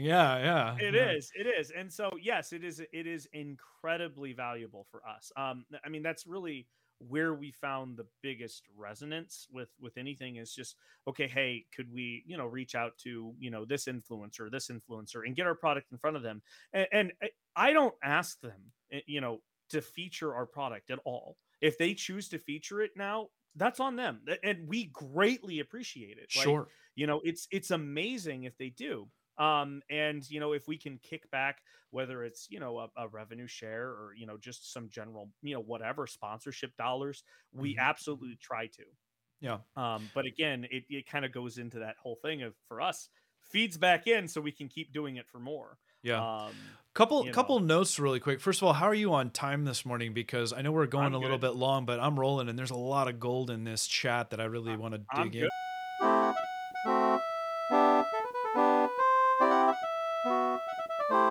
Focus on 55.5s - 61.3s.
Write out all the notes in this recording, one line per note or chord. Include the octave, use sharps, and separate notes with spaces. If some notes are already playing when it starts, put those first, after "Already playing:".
Already playing: F#5
A3 C4 E4 G4
F#5
E5
F#5
F#5
A3 C4 F#4 E5
B3 D4 G4
A4
B4
B4
A4
B3 D4 G4 B4
C5
C4 E4 G4 D5
F#5
E5
F#5
E5
B3
F#4
F#5
E5
E5
D5
A3 E4 G4 C5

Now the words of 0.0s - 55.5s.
Yeah. Yeah. It yeah. is, it is and so yes it is it is incredibly valuable for us um i mean that's really where we found the biggest resonance with with anything is just okay hey could we you know reach out to you know this influencer this influencer and get our product in front of them? And, and I- i don't ask them eh, you know to feature our product at all. If they choose to feature it now that's on them. And we greatly appreciate it. Like, Sure. you know it's it's amazing if they do um and you know if we can kick back whether it's you know a, a revenue share or you know just some general you know whatever sponsorship dollars we Mhm. absolutely try to Yeah. um but again it, it kind of goes into that whole thing of for us feeds back in so we can keep doing it for more Yeah. um couple couple notes really quick. First of all, how are you on time this morning? Because I know we're going I'm a little bit long, but I'm rolling, and there's a lot of gold in this chat that I really want to I'm dig in